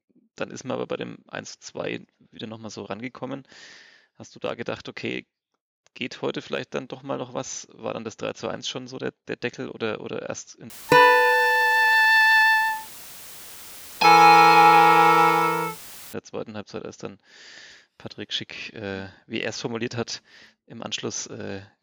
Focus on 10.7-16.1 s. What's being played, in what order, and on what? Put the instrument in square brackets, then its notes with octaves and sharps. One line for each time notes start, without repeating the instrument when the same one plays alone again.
[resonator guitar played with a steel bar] B4 [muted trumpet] A5
[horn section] E3 A4 A#4 [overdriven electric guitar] G#5